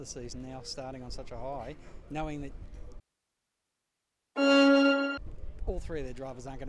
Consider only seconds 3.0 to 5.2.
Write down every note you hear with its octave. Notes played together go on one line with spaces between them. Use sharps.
C#4 F6